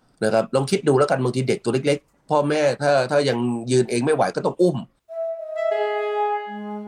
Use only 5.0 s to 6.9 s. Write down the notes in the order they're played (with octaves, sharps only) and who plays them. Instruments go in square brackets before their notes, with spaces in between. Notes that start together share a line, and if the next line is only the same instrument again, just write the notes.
[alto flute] E5
D#5
[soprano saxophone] E5
G#4
[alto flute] G#5
G#3